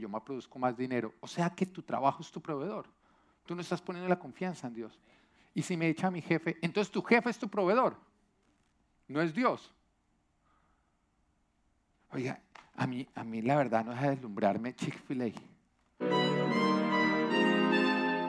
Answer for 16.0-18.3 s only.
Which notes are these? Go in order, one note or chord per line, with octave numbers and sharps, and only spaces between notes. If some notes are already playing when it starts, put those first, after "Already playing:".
Already playing: D3 F#3 B3 D#4
B5
D#3 G3 A#3 C6
B5
F3 G#3 C4 D#4 A#5
A5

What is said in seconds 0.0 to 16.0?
yo me produzco más dinero. O sea que tu trabajo es tu proveedor. Tú no estás poniendo la confianza en Dios. Y si me echa mi jefe, entonces tu jefe es tu proveedor, no es Dios. Oiga, a mí, a mí la verdad no deja de deslumbrarme Chick-fil-A.